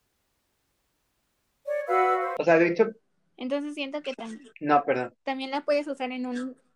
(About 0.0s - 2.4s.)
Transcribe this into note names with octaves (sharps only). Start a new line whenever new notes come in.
C#5 D5
F#4 B4 F5 E6
C5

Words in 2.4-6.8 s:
O sea, de hecho, Entonces siento que tam- no, perdón. también la puedes usar en un